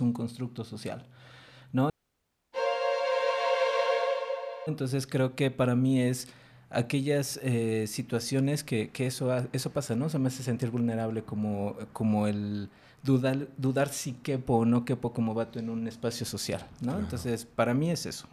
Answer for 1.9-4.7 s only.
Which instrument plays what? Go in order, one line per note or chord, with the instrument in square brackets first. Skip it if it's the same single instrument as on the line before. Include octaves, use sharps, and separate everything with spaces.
[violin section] A#4 C5 C#5 F5